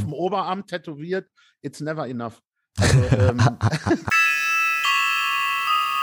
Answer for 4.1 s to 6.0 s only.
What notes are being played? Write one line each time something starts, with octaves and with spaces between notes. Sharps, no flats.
E6 G#6 A6 B6 C#7 E7
D#7
C#6 D6 B6 F7 G7
D#6